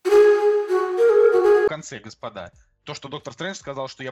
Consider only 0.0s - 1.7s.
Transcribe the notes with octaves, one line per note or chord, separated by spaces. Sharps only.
F#4
G#4
G#4
F#4
A#4
G#4
A#4
F#4
G#4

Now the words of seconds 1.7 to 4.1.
конце, господа то, что доктор Стрэндж сказал, что я